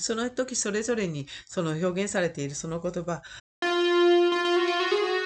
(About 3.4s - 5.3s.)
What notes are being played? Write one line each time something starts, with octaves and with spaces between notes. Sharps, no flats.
F4
F4
F4
F#4
F4
F#4
G#4
F#4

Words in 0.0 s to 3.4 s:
その時それぞれにその表現されているその言葉